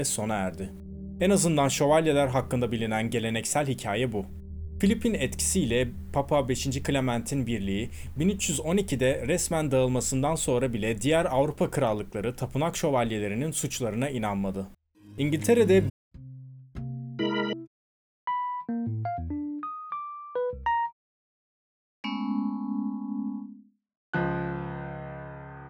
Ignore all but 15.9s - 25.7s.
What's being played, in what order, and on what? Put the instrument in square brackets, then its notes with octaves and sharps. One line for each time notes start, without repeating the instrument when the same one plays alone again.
[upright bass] C3
C3 A#3
[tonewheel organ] G#3 A#4 B5 [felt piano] E4
[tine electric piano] B5
A#3
A2
F5
E2
D4
D#6
D6
B4
C2
A#5
[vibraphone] G#3 A3 B3 C#4
[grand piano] C#2 F3 F#6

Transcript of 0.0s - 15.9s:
sona erdi. En azından şövalyeler hakkında bilinen geleneksel hikaye bu. Filip'in etkisiyle Papa 5. Clement'in birliği 1312'de resmen dağılmasından sonra bile diğer Avrupa krallıkları tapınak şövalyelerinin suçlarına inanmadı. İngiltere'de